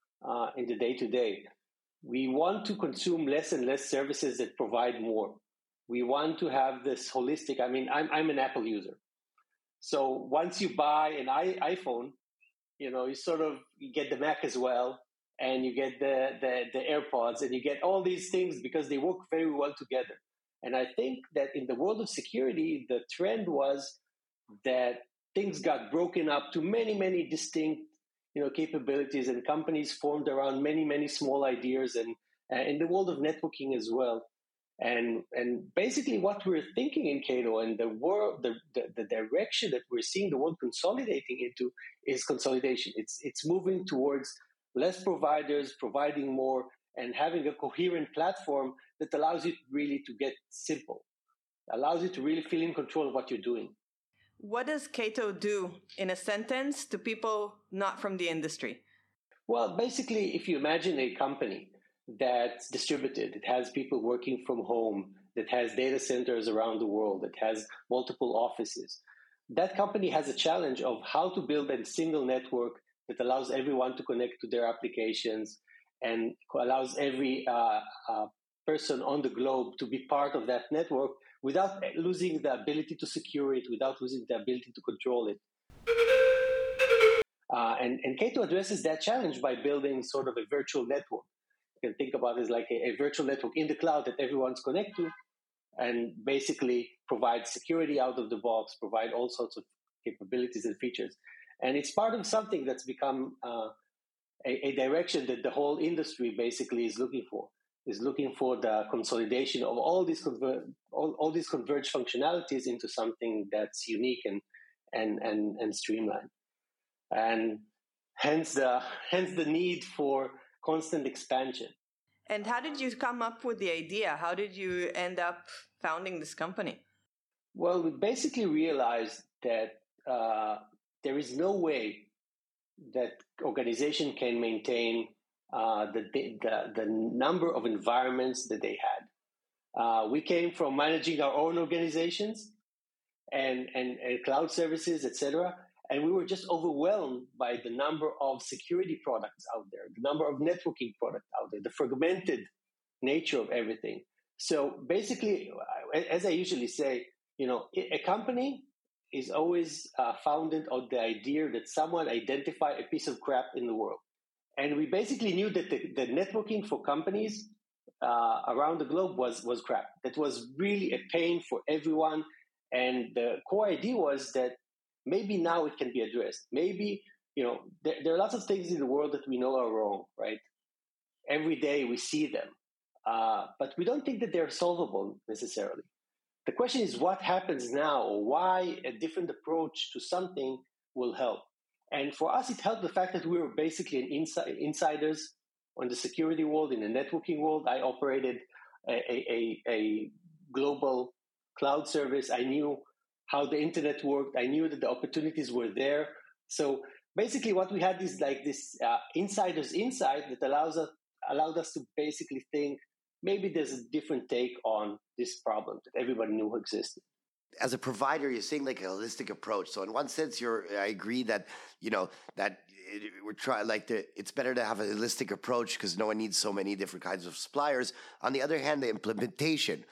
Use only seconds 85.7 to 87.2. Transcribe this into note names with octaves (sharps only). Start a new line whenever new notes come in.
A#4
A#4
C5
C5
A#4
A4